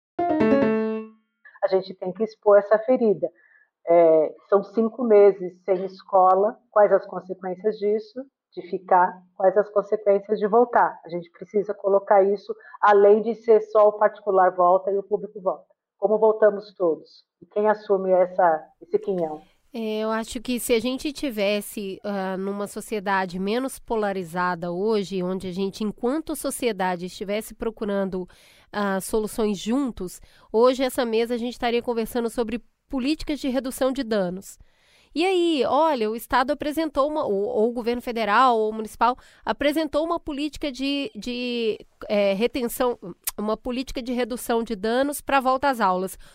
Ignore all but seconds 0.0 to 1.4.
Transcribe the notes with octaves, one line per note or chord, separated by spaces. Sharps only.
F4
D#4
A3
C#4
A3